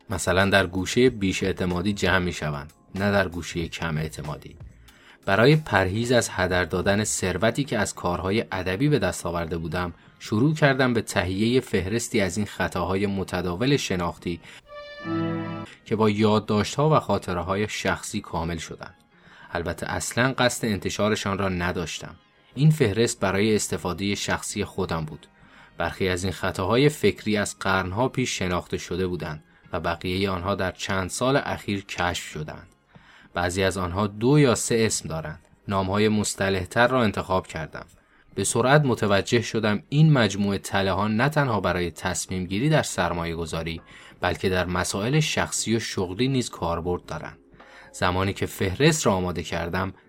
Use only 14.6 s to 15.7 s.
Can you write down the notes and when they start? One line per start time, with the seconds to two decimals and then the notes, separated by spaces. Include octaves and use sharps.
14.69 D5
15.02 G#2 E3 B3 E4
15.35 D5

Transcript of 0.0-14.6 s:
مثلا در گوشه بیش اعتمادی جمع می شوند نه در گوشه کم اعتمادی. برای پرهیز از هدر دادن ثروتی که از کارهای ادبی به دست آورده بودم شروع کردم به تهیه فهرستی از این خطاهای متداول شناختی